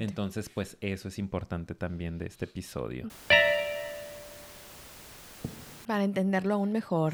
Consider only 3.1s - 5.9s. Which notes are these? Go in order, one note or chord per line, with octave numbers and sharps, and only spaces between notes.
D5 E5 A#5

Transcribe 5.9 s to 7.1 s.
Para entenderlo aún mejor.